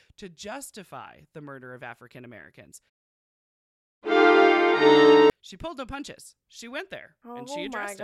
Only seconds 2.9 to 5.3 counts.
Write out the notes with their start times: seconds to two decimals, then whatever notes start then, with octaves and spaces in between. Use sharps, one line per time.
4.07 D#4 F4 G4 A4 F5
4.77 D3 D#4 A4 A#5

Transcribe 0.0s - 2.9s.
to justify the murder of African Americans.